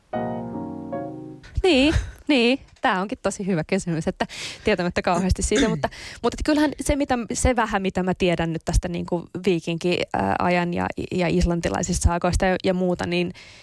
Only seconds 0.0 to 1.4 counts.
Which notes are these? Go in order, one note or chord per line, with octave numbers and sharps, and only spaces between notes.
C2 A#2 F3 A#3 D#5 F#5
F#2 D#3 A#3 C#4
C3 D#3 F#3 C#5 F5